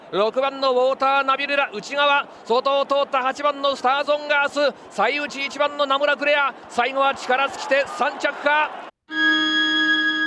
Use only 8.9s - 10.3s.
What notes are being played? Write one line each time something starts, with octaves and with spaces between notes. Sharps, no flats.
D#4 G#6